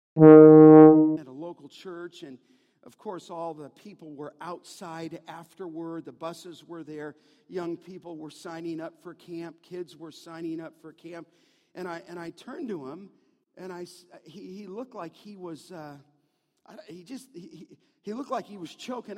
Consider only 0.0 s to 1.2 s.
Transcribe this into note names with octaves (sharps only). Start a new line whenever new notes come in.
D#3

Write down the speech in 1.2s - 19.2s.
at a local church, and of course, all the people were outside afterward. The buses were there. Young people were signing up for camp. Kids were signing up for camp. And I, and I turned to him, and I, he, he looked like he was, uh, he just, he, he looked like he was choking